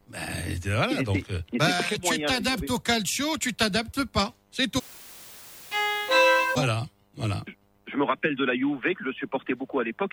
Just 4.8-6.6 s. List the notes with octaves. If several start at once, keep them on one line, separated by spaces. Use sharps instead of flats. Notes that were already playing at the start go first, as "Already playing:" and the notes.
G#4
E4 C5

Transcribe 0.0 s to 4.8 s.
Bah, voilà, il donc. Était, bah, tu t'adaptes au calcio, tu t'adaptes pas. C'est tout.